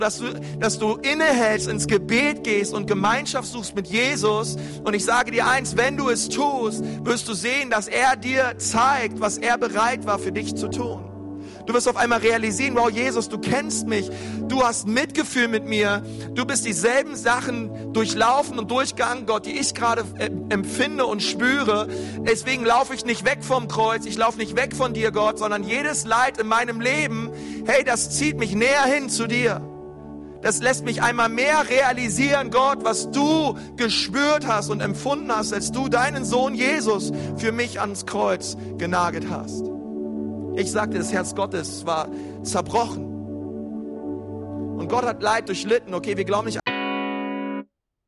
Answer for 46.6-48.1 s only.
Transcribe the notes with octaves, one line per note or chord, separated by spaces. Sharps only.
G#3 C#4 F#4 B4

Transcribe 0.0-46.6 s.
dass du, dass du innehältst, ins Gebet gehst und Gemeinschaft suchst mit Jesus. Und ich sage dir eins, wenn du es tust, wirst du sehen, dass er dir zeigt, was er bereit war für dich zu tun. Du wirst auf einmal realisieren, wow, Jesus, du kennst mich. Du hast Mitgefühl mit mir. Du bist dieselben Sachen durchlaufen und durchgegangen, Gott, die ich gerade äh, empfinde und spüre. Deswegen laufe ich nicht weg vom Kreuz. Ich laufe nicht weg von dir, Gott, sondern jedes Leid in meinem Leben, hey, das zieht mich näher hin zu dir. Das lässt mich einmal mehr realisieren, Gott, was du gespürt hast und empfunden hast, als du deinen Sohn Jesus für mich ans Kreuz genagelt hast. Ich sagte, das Herz Gottes war zerbrochen. Und Gott hat Leid durchlitten. Okay, wir glauben nicht